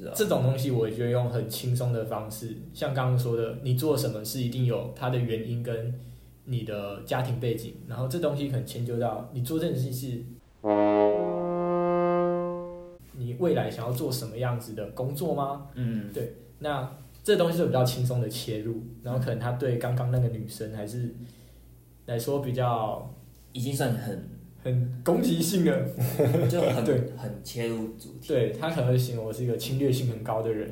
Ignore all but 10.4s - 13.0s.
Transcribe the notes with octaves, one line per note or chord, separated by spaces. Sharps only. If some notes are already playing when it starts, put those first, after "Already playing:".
G#2
F3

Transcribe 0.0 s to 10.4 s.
这种东西，我也觉得用很轻松的方式，像刚刚说的，你做什么事一定有它的原因跟你的家庭背景，然后这东西可能迁就到你做这件事是